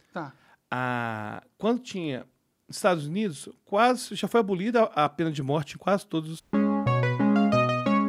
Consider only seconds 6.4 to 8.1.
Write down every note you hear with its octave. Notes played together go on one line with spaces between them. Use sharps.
G#3 C#4
B2 C#5
B4
G#3 C#4
F5
B2 D#5
D#5
G#3 C#4 C#5